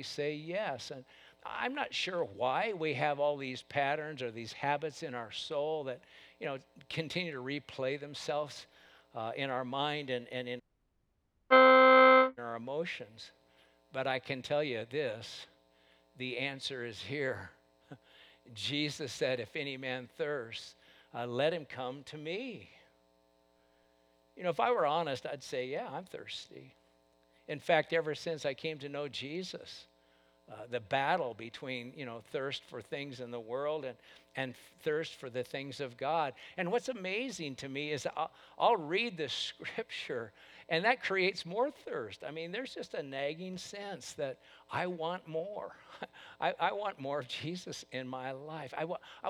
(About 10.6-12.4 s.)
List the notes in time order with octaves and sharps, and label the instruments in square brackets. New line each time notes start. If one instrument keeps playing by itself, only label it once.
[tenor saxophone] C4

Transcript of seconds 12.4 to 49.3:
our emotions. But I can tell you this the answer is here. Jesus said, If any man thirsts, uh, let him come to me. You know, if I were honest, I'd say, Yeah, I'm thirsty. In fact, ever since I came to know Jesus, uh, the battle between you know thirst for things in the world and and thirst for the things of God. And what's amazing to me is I'll, I'll read the scripture and that creates more thirst. I mean, there's just a nagging sense that I want more. I, I want more of Jesus in my life. I, wa- I